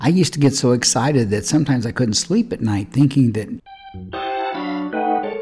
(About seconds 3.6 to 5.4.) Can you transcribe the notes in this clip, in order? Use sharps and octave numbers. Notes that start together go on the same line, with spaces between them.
G5
F#2
E4 G4 C5 F#5 A5 D#6
F#3 D4 F#4 F5 B5
A3 D#4 B4 F#5 G5 F#6
G#3 A4 A#4 C#5 A5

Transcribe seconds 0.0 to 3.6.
I used to get so excited that sometimes I couldn't sleep at night thinking that,